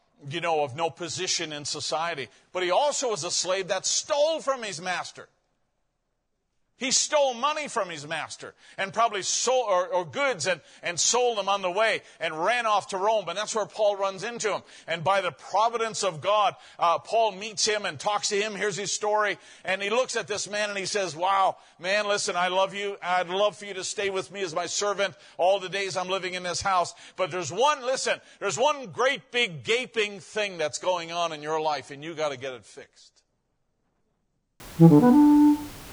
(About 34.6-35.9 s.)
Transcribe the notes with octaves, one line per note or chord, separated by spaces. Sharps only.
E3
D3
B3
D4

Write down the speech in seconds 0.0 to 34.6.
you know, of no position in society, but he also is a slave that stole from his master. He stole money from his master and probably sold, or, or, goods and, and sold them on the way and ran off to Rome. And that's where Paul runs into him. And by the providence of God, uh, Paul meets him and talks to him. Here's his story. And he looks at this man and he says, wow, man, listen, I love you. I'd love for you to stay with me as my servant all the days I'm living in this house. But there's one, listen, there's one great big gaping thing that's going on in your life and you got to get it fixed.